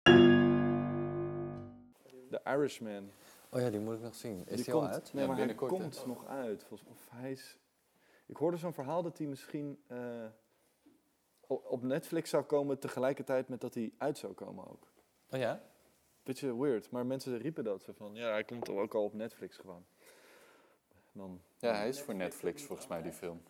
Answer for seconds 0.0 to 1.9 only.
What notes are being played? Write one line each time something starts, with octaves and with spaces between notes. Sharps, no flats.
G1 F4 G#6 F7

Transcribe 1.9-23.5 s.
The Irishman. Oh ja, die moet ik nog zien. Is die, die al komt, uit? Nee, Ja, maar hij komt nog uit. Volgens, of hij is... Ik hoorde zo'n verhaal dat hij misschien eh, op Netflix zou komen tegelijkertijd met dat hij uit zou komen ook. Oh ja? Beetje weird, maar mensen riepen dat zo van... Ja, hij komt ook al op Netflix gewoon. Dan, Ja, hij is voor Netflix volgens mij, die film.